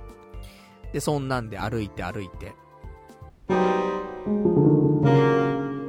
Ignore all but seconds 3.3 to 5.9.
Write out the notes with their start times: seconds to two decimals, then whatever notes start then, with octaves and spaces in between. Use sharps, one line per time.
3.49 F#3 G3 B3 D#4 G4 C5
4.26 G#3
4.45 F3
4.56 D3
4.64 D#3
4.84 D3
5.03 A#2 C#3 F#3 A#3